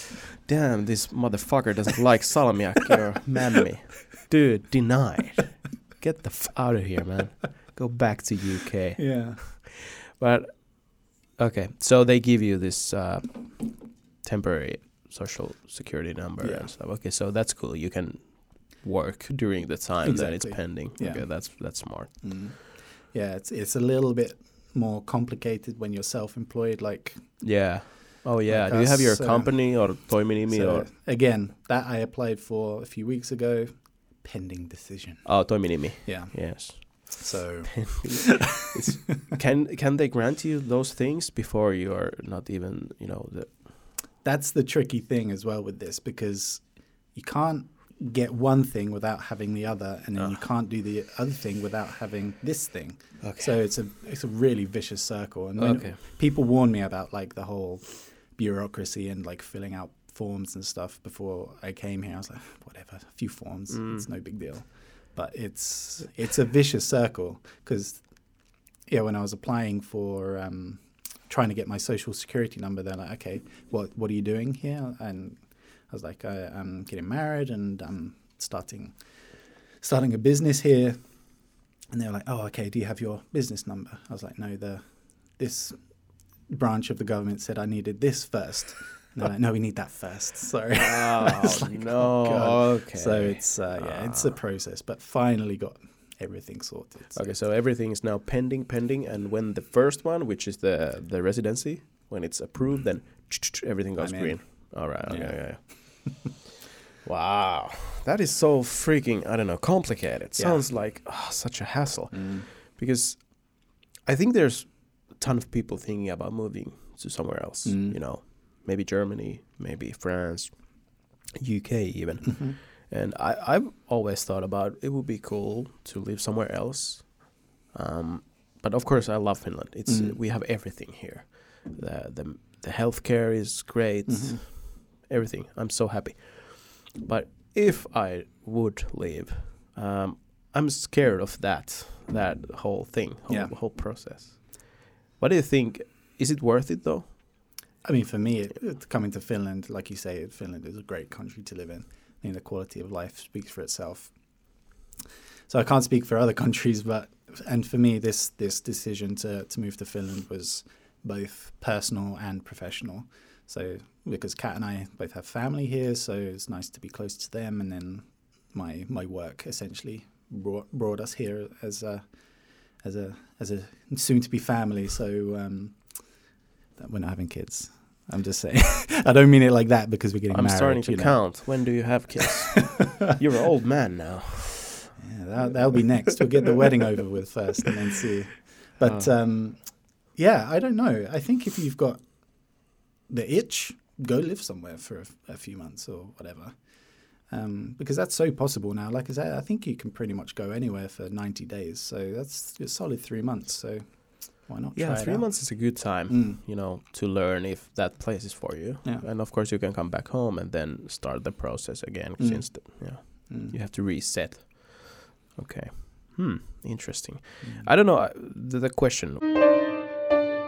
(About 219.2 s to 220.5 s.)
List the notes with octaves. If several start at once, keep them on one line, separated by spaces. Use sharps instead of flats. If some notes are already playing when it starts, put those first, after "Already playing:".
Already playing: D#4 D#5
C5
D4 D5
D4 D5